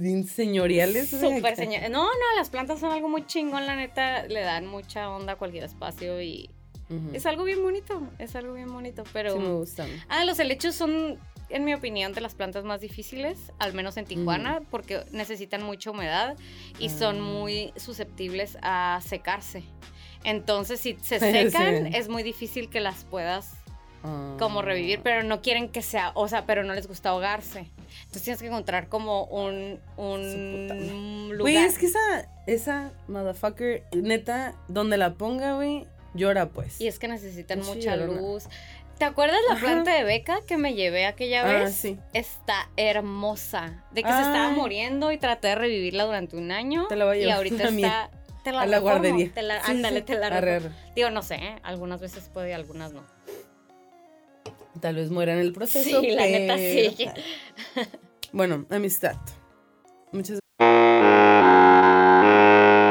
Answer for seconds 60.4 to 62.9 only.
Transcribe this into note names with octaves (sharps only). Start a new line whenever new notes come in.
A#2
G#2
F#2
F#2
G#2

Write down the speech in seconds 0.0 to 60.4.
bien señoriales. ¿eh? Súper señor. No, no, las plantas son algo muy chingón, la neta. Le dan mucha onda a cualquier espacio y es algo bien bonito. Es algo bien bonito, pero. Sí me gustan. ah, los helechos son, en mi opinión, de las plantas más difíciles, al menos en Tijuana, porque necesitan mucha humedad y son Ah. muy susceptibles a secarse. Entonces, si se Sí. secan, es muy difícil que las puedas Ah. como revivir, pero no quieren que sea, o sea, pero no les gusta ahogarse. Entonces tienes que encontrar como un, un lugar. Güey, es que esa, esa motherfucker, neta, donde la ponga, güey, llora pues. Y es que necesitan mucha llorona. luz. ¿Te acuerdas la Ajá. planta de beca que me llevé aquella Ah, vez? sí. Está hermosa. De que se estaba Ay. muriendo y traté de revivirla durante un año. Te la voy a Y llevar ahorita a mí, está. Te la a la reformo, guardería. Te la, Sí, ándale, sí. te la Arre, arre. Digo, no sé, ¿eh? algunas veces puede y algunas no. Tal vez muera en el proceso. Sí, la neta sí. Bueno, amistad. Muchas